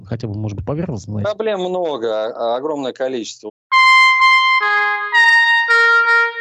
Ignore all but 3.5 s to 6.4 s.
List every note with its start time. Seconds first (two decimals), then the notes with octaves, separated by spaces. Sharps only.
3.72 C6
4.20 C6
4.61 G#4
5.13 A#5
5.69 A#4
6.06 A#4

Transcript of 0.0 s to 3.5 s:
Хотя бы, может быть, поверхностно знаете? Проблем много, а, огромное количество.